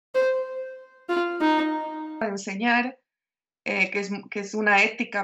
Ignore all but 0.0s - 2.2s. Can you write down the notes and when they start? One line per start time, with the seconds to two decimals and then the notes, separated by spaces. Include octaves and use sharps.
0.14 C5
1.09 F4
1.41 D#4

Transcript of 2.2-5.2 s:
de enseñar, eh, que, es, que, es, una ética